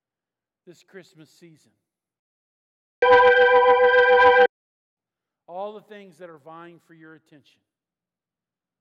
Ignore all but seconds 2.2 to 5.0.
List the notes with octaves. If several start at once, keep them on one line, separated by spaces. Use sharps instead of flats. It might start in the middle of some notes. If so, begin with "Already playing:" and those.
B4 G5